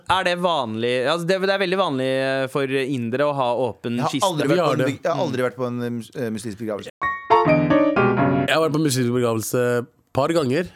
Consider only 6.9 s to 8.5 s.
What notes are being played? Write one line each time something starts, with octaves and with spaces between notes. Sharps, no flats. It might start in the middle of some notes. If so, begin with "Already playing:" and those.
C#6 A#6
F4 A4 F5 A5 A#5 C#6
E2 D3 D#5 D7
D4 D#4 C#5
C2 B2 G#3 G4 F6 D#7
B1 G2 C#3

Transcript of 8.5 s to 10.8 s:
Jeg har vært på en muslimsk begravelse par ganger.